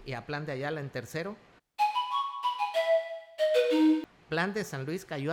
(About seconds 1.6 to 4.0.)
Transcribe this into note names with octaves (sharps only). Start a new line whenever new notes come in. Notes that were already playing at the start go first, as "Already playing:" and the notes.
G#5
B5
C#6
B5
G#5
E5
D#5
B4
D#4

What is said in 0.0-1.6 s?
y a Plan de Ayala en tercero.